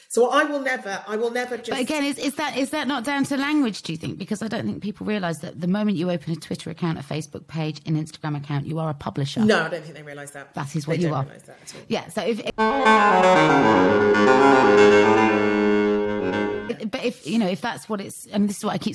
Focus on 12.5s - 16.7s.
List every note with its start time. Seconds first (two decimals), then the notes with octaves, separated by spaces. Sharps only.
12.58 A3
12.71 C#4
12.79 C4
12.85 A3
12.98 G#3
13.11 F#3
13.23 F#3
13.36 D#3
13.49 C#3
13.62 A2
13.74 F#2
13.87 G#2
14.00 G#2
14.14 G#2
14.26 C3
14.39 C#3
14.53 C3
14.64 G#2
14.77 G#2
14.90 G#2
15.04 A2
15.16 A2
15.29 G#2
16.07 G#2
16.19 F#2
16.32 G#2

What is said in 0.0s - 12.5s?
So I will never, I will never just. But again, is, is that is that not down to language? Do you think? Because I don't think people realise that the moment you open a Twitter account, a Facebook page, an Instagram account, you are a publisher. No, I don't think they realise that. That is what they you are. Yeah. So if, yeah.